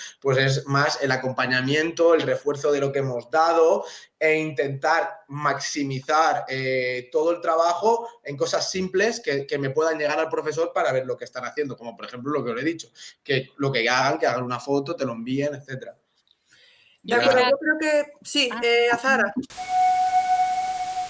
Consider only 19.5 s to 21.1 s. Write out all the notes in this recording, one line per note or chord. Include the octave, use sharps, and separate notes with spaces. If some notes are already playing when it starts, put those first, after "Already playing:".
F#5